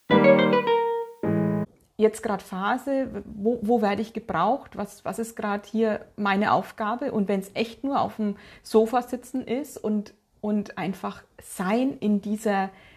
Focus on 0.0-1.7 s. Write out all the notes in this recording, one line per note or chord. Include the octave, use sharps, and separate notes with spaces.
D#3 G3 A#3 B4
C#5
C5
B4
A#4
A2 E3 G#3